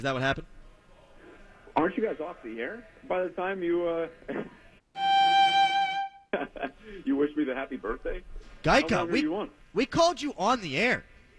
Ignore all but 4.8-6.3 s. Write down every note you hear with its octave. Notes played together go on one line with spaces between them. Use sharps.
G5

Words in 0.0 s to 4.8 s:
Is that what happened? Aren't you guys off the air by the time you uh,